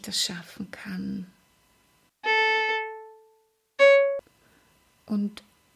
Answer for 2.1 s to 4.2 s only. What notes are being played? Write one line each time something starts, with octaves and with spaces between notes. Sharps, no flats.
A4
C#5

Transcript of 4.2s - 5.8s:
Und